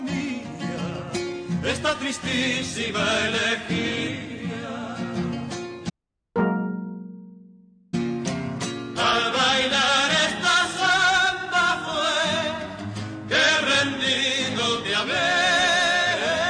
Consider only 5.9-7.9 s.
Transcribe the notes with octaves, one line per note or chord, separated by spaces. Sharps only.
F#3 G#3 A#3 A#4